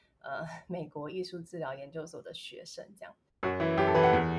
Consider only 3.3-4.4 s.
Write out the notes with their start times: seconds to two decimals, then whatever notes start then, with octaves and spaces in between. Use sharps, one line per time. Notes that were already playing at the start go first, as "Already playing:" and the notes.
3.43 F#2 F#4
3.60 E3 E4
3.77 F#2 G4
3.87 A4
3.95 E3 B4
4.03 F#5
4.13 E2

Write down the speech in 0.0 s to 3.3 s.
呃 美国艺术治疗研究所的学生，这样，